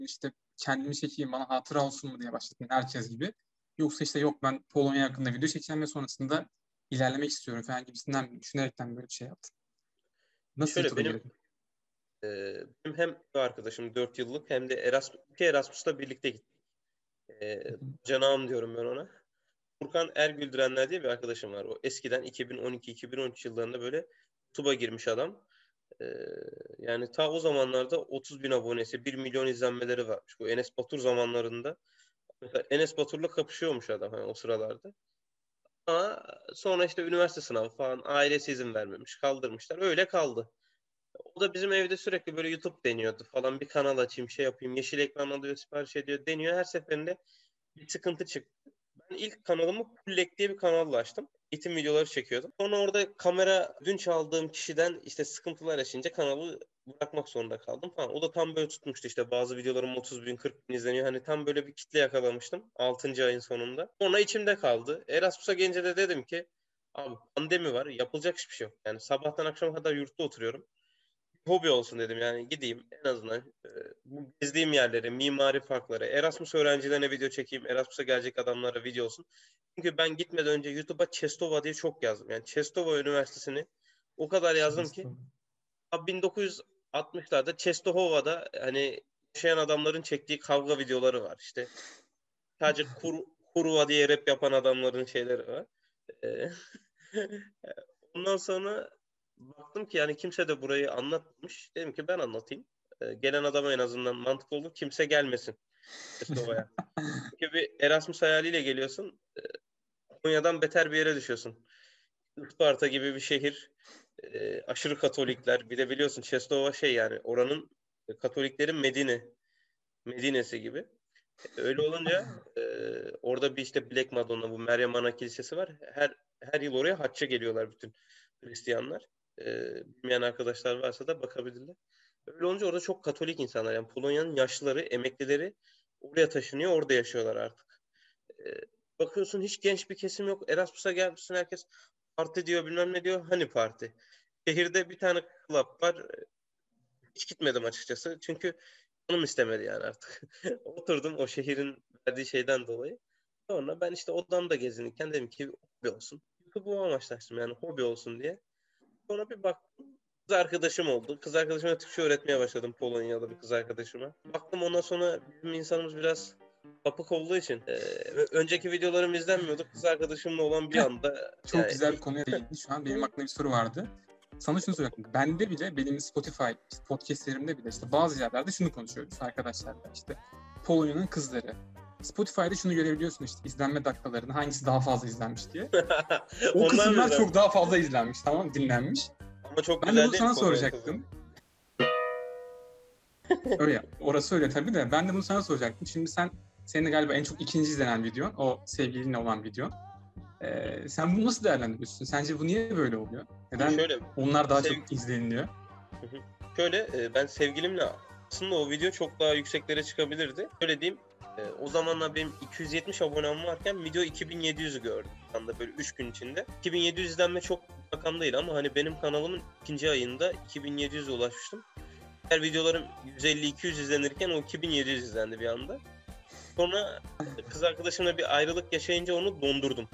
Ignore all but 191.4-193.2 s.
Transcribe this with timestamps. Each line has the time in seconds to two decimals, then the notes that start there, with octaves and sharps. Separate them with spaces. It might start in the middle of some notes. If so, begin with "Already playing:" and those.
191.80 B4 D5 D#5 F5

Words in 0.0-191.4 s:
İşte kendimi çekeyim, bana hatıra olsun mu diye başladın herkes gibi. Yoksa işte yok ben Polonya hakkında video çekeceğim ve sonrasında ilerlemek istiyorum falan gibisinden düşünerekten böyle bir şey yaptın. Nasıl Şöyle, YouTube'a benim- girdin? Ee, benim hem arkadaşım 4 yıllık hem de Erasmus, iki Erasmus'ta birlikte gittik. Ee, canağım diyorum ben ona. Furkan Ergüldürenler diye bir arkadaşım var. O eskiden 2012-2013 yıllarında böyle YouTube'a girmiş adam. Ee, yani ta o zamanlarda 30 bin abonesi, 1 milyon izlenmeleri varmış. Bu Enes Batur zamanlarında. Mesela Enes Batur'la kapışıyormuş adam hani o sıralarda. Ama sonra işte üniversite sınavı falan ailesi izin vermemiş. Kaldırmışlar. Öyle kaldı. O da bizim evde sürekli böyle YouTube deniyordu falan. Bir kanal açayım, şey yapayım. Yeşil ekran alıyor, sipariş ediyor, deniyor. Her seferinde bir sıkıntı çıktı. Ben ilk kanalımı Pullek diye bir kanalla açtım. Eğitim videoları çekiyordum. Sonra orada kamera dün çaldığım kişiden işte sıkıntılar yaşayınca kanalı bırakmak zorunda kaldım falan. O da tam böyle tutmuştu işte bazı videolarım 30 bin 40 bin izleniyor. Hani tam böyle bir kitle yakalamıştım 6. ayın sonunda. Sonra içimde kaldı. Erasmus'a gelince de dedim ki abi pandemi var yapılacak hiçbir şey yok. Yani sabahtan akşama kadar yurtta oturuyorum hobi olsun dedim yani gideyim en azından e, bu gezdiğim yerleri, mimari farkları, Erasmus öğrencilerine video çekeyim, Erasmus'a gelecek adamlara video olsun. Çünkü ben gitmeden önce YouTube'a Çestova diye çok yazdım. Yani Çestova Üniversitesi'ni o kadar yazdım ki abi 1960'larda Çestohova'da hani yaşayan adamların çektiği kavga videoları var. İşte sadece kur, Kuruva diye rap yapan adamların şeyleri var. E, Ondan sonra baktım ki yani kimse de burayı anlatmamış. Dedim ki ben anlatayım. Ee, gelen adama en azından mantıklı olur. Kimse gelmesin Estova'ya. Çünkü bir Erasmus hayaliyle geliyorsun. e, Konya'dan beter bir yere düşüyorsun. Isparta gibi bir şehir. e, aşırı Katolikler. Bir de biliyorsun Çestova şey yani oranın e, Katoliklerin Medine. Medine'si gibi. Öyle olunca e, orada bir işte Black Madonna bu Meryem Ana Kilisesi var. Her her yıl oraya hacca geliyorlar bütün Hristiyanlar. E, bilmeyen arkadaşlar varsa da bakabilirler. Öyle olunca orada çok Katolik insanlar yani Polonya'nın yaşlıları, emeklileri oraya taşınıyor, orada yaşıyorlar artık. E, bakıyorsun hiç genç bir kesim yok. Erasmus'a gelmişsin herkes parti diyor bilmem ne diyor. Hani parti? Şehirde bir tane club var. Hiç gitmedim açıkçası. Çünkü canım istemedi yani artık. Oturdum o şehrin verdiği şeyden dolayı. Sonra ben işte odamda gezinirken dedim ki hobi olsun. YouTube'u amaçlaştım yani hobi olsun diye. Sonra bir baktım kız arkadaşım oldu. Kız arkadaşıma Türkçe öğretmeye başladım Polonyalı bir kız arkadaşıma. Baktım ondan sonra bizim insanımız biraz kapık olduğu için e, önceki videolarım izlenmiyordu. Kız arkadaşımla olan bir anda Çok yani- güzel bir konuya değindin. Şu an benim aklımda bir soru vardı. Sana şunu soracaktım. Bende bile benim Spotify podcastlerimde bile işte bazı yerlerde şunu konuşuyoruz arkadaşlarla işte Polonya'nın kızları. Spotify'da şunu görebiliyorsun işte izlenme dakikalarını hangisi daha fazla izlenmiş diye. O kısımlar çok daha fazla izlenmiş tamam dinlenmiş. Ama çok Ben de güzel bunu değil sana soracaktım.